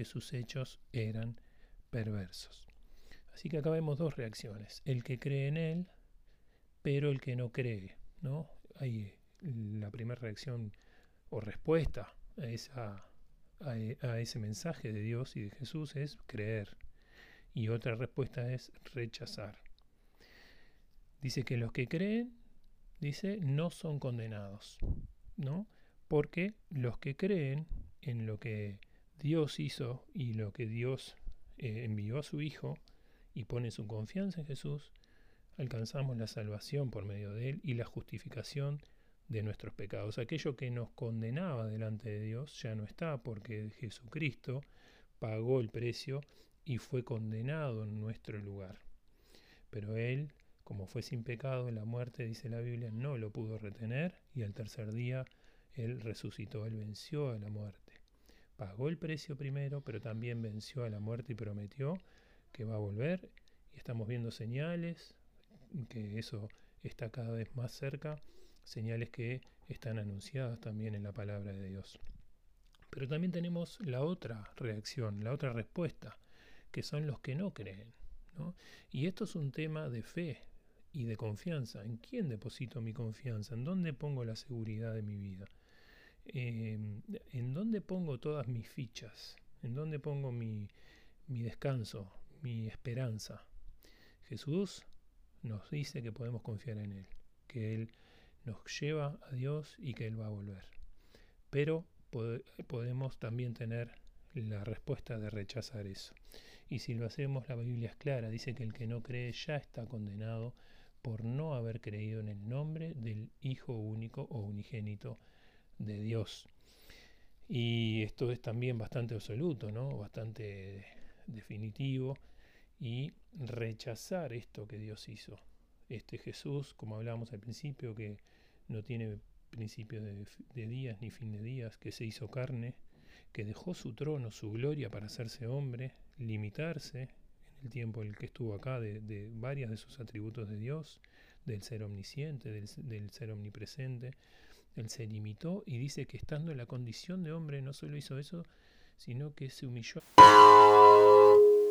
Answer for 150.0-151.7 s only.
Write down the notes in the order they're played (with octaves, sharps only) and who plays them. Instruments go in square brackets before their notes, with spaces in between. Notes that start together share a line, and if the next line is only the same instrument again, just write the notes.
[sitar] G#2 [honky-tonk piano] B5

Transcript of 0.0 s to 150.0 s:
sus hechos eran perversos. Así que acá vemos dos reacciones, el que cree en él, pero el que no cree, ¿no? Hay la primera reacción o respuesta a esa a, ese mensaje de Dios y de Jesús es creer. Y otra respuesta es rechazar. Dice que los que creen, dice, no son condenados, ¿no? Porque los que creen en lo que Dios hizo y lo que Dios eh, envió a su Hijo y pone su confianza en Jesús, alcanzamos la salvación por medio de Él y la justificación de nuestros pecados. Aquello que nos condenaba delante de Dios ya no está porque Jesucristo pagó el precio y fue condenado en nuestro lugar. Pero Él, como fue sin pecado, la muerte, dice la Biblia, no lo pudo retener y al tercer día Él resucitó, Él venció a la muerte. Pagó el precio primero, pero también venció a la muerte y prometió que va a volver y estamos viendo señales que eso está cada vez más cerca señales que están anunciadas también en la palabra de Dios. Pero también tenemos la otra reacción, la otra respuesta, que son los que no creen. Y esto es un tema de fe y de confianza. ¿En quién deposito mi confianza? ¿En dónde pongo la seguridad de mi vida? Em, ¿En dónde pongo todas mis fichas? ¿En dónde pongo mi, mi descanso, mi esperanza? Jesús nos dice que podemos confiar en Él, que Él nos lleva a Dios y que Él va a volver. Pero podemos también tener la respuesta de rechazar eso. Y si lo hacemos, la Biblia es clara, dice que el que no cree ya está condenado por no haber creído en el nombre del Hijo único o unigénito de Dios. Y esto es también bastante absoluto, ¿no? bastante definitivo, y rechazar esto que Dios hizo este Jesús, como hablábamos al principio, que no tiene principio de, días ni fin de días, que se hizo carne, que dejó su trono, su gloria para hacerse hombre, limitarse el tiempo el que estuvo acá de, de varias de sus atributos de Dios, del ser omnisciente, del, del, ser omnipresente. Él se limitó y dice que estando en la condición de hombre no solo hizo eso, sino que se humilló